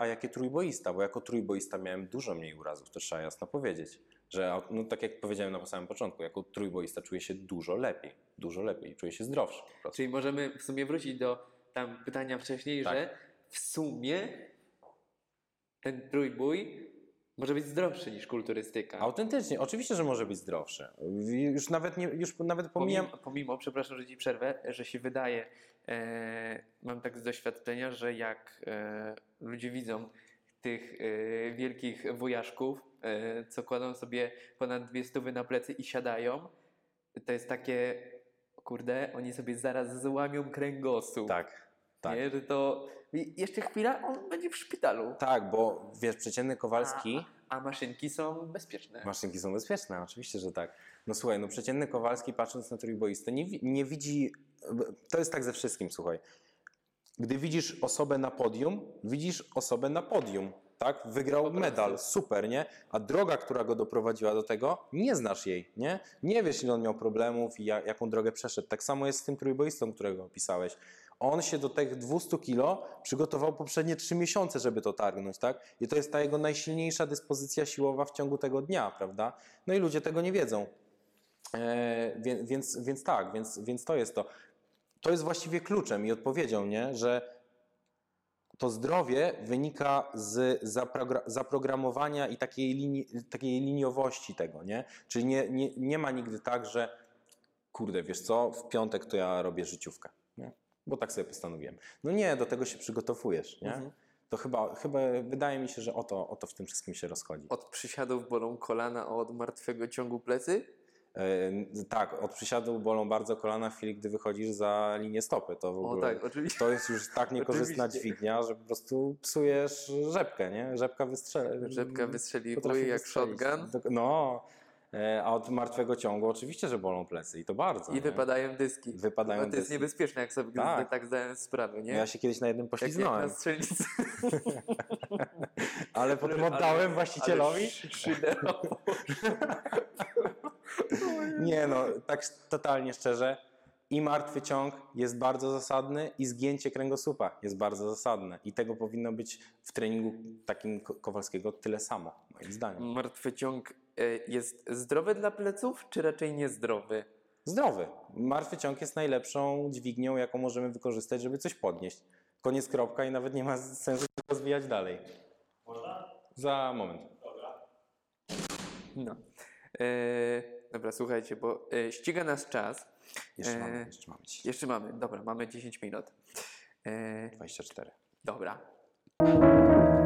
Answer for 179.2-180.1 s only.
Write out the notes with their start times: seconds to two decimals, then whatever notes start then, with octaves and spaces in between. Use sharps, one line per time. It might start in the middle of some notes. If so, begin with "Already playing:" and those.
Already playing: E3 D#4
179.35 D#2
179.41 C#4 E4
179.56 D#2
179.69 D#4
179.77 E3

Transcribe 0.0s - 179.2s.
jakie trójboista, bo jako trójboista miałem dużo mniej urazów, to trzeba jasno powiedzieć. Że, no, tak jak powiedziałem na samym początku, jako trójboista czuję się dużo lepiej, dużo lepiej, czuję się zdrowszy. Czyli możemy w sumie wrócić do tam pytania wcześniej, Tak. że w sumie ten trójbój może być zdrowszy niż kulturystyka. Autentycznie, oczywiście, że może być zdrowszy. Już nawet, nie, już nawet pomijam. Pomimo, pomimo, przepraszam, że ci przerwę, że się wydaje, e, mam tak z doświadczenia, że jak e, ludzie widzą tych e, wielkich wujaszków, e, co kładą sobie ponad dwie stówy na plecy i siadają, to jest takie, kurde, oni sobie zaraz złamią kręgosłup. Tak, tak. Nie, że to jeszcze chwila, on będzie w szpitalu. Tak, bo wiesz, przeciętny Kowalski. A, a maszynki są bezpieczne. Maszynki są bezpieczne, oczywiście, że tak. No słuchaj, no przeciętny Kowalski patrząc na trójboistę nie, nie widzi. To jest tak ze wszystkim, słuchaj. Gdy widzisz osobę na podium, widzisz osobę na podium. Tak? Wygrał medal, super, nie? A droga, która go doprowadziła do tego, nie znasz jej, nie? Nie wiesz, ile on miał problemów i ja, jaką drogę przeszedł. Tak samo jest z tym trójboistą, którego opisałeś. On się do tych 200 kilo przygotował poprzednie 3 miesiące, żeby to targnąć, tak? I to jest ta jego najsilniejsza dyspozycja siłowa w ciągu tego dnia, prawda? No i ludzie tego nie wiedzą. E, więc, więc, więc tak, więc, więc to jest to. To jest właściwie kluczem i odpowiedzią, nie? że to zdrowie wynika z zaprogra- zaprogramowania i takiej, linii, takiej liniowości tego, nie? Czyli nie, nie, nie ma nigdy tak, że kurde, wiesz co, w piątek to ja robię życiówkę? Bo tak sobie postanowiłem. No nie, do tego się przygotowujesz, nie? Mhm. To chyba, chyba wydaje mi się, że o to, o to w tym wszystkim się rozchodzi. Od przysiadów bolą kolana, a od martwego ciągu plecy? E, tak, od przysiadu bolą bardzo kolana w chwili, gdy wychodzisz za linię stopy. To w O ogóle tak, oczywiście. to jest już tak niekorzystna dźwignia, że po prostu psujesz rzepkę, nie? Rzepka wystrzeli. Rzepka wystrzeliwuje jak wystrzelić. shotgun No, a od martwego ciągu oczywiście, że bolą plecy i to bardzo. i nie? wypadają dyski. Wypadają A to jest dyski. niebezpieczne, jak sobie Tak. tak, zdałem sprawę, nie? Ja się kiedyś na jednym jak, jak poślizgnąłem, na strzelnicy. ale potem oddałem właścicielowi. Ale sz- szyderowo. Nie no, tak totalnie szczerze. I martwy ciąg jest bardzo zasadny, i zgięcie kręgosłupa jest bardzo zasadne. I tego powinno być w treningu takim Ko- Kowalskiego tyle samo, moim zdaniem. Martwy ciąg e, jest zdrowy dla pleców, czy raczej niezdrowy? Zdrowy. Martwy ciąg jest najlepszą dźwignią, jaką możemy wykorzystać, żeby coś podnieść. Koniec, kropka i nawet nie ma sensu rozwijać dalej. Można? Za moment. Dobra. No. E, dobra, słuchajcie, bo e, ściga nas czas. Jeszcze E, mamy, jeszcze mamy. Jeszcze mamy, dobra, mamy 10 minut. E, 24. dobra.